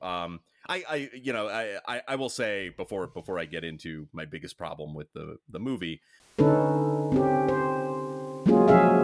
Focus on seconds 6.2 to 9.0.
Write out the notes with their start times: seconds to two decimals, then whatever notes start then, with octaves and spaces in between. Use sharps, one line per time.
6.39 D3 C#4 D#4 A4 B4
7.12 C4 C#4 G4
7.48 C5
8.46 F#3 G#3 A#3 C#4 F4 G#4
8.68 F3 F#3 C#4 G#4 E5 F5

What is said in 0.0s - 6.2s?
Um, I, I, you know, I, I, I will say before before I get into my biggest problem with the the movie